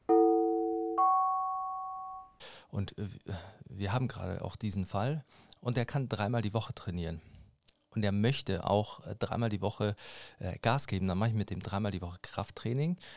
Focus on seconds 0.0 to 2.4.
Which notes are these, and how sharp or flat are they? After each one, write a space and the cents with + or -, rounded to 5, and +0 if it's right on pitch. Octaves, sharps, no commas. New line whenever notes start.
E4 +25 A4 +20 F#5 +10
F#5 +35 C#6 +0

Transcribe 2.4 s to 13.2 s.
und äh, wir haben gerade auch diesen Fall, und der kann dreimal die Woche trainieren, und er möchte auch äh, dreimal die Woche äh, Gas geben, dann mache ich mit dem dreimal die Woche Krafttraining,